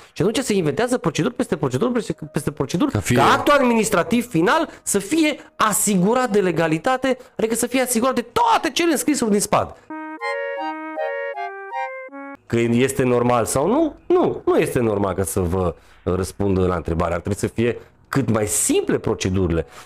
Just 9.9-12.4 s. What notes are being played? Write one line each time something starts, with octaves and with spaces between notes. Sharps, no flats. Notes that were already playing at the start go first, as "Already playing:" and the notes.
Already playing: D#4
A#4 C#5 G#5 C6
D#4 G5 A#5
A#4 C#5 D#5 G5
G4 F5 G#5
C5 G5 A#5
C#4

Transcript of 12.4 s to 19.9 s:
Că este normal sau nu? Nu, nu este normal ca să vă răspund la întrebare. Ar trebui să fie cât mai simple procedurile.